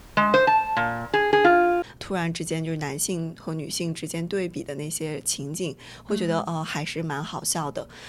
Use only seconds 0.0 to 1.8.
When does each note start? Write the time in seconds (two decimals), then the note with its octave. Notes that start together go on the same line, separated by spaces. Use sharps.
0.17 G#3
0.34 C5
0.47 A5
0.77 A#2
1.13 G#4
1.33 G#4
1.44 F4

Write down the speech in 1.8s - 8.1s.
突然之间就是男性和女性之间对比的那些情景，会觉得呃还是蛮好笑的。